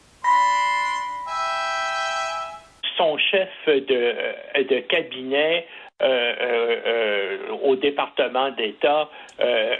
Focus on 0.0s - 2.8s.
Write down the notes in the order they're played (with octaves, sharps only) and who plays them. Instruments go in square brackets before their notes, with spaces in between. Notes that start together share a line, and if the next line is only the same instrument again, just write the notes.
[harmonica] D4 C6 [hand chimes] B5 A#6 B6
[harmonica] E5 G5 G#5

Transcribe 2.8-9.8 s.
chef de, euh, de cabinet euh, au département d'État